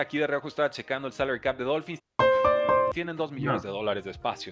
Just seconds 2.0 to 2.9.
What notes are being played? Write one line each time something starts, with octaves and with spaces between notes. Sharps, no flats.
C5 C6
D5 D6
C5 C6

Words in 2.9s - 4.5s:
Tienen 2 millones de dólares de espacio.